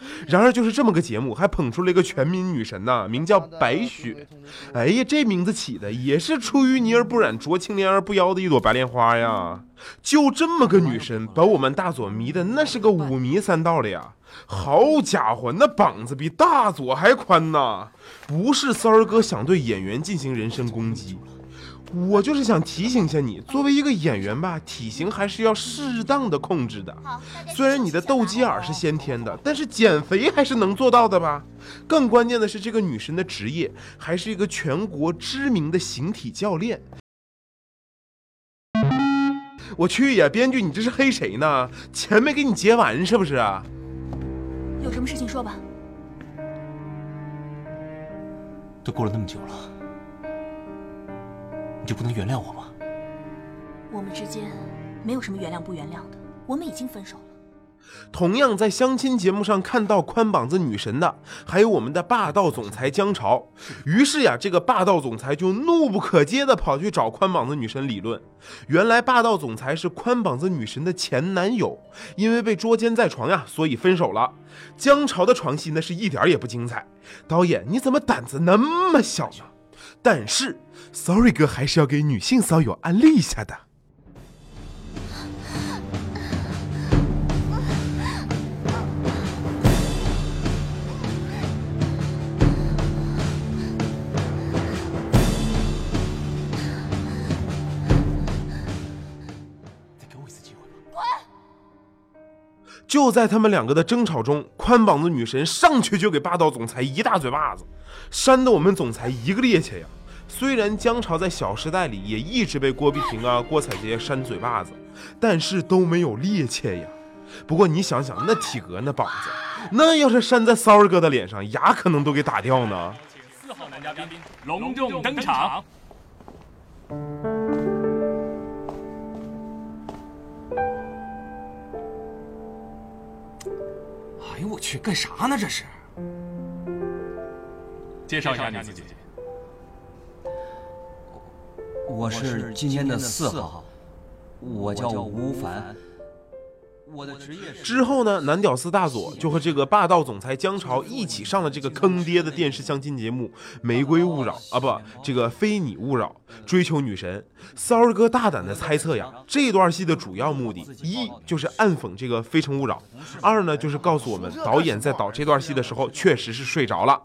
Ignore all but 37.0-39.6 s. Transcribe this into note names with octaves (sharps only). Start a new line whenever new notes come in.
A3
C#3
C4
C#4